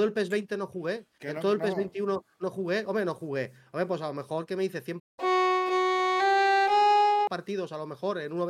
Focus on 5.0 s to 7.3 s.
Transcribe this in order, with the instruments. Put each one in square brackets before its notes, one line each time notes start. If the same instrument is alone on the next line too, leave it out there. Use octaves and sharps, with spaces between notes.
[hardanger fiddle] F#4
F#4
G4
G#4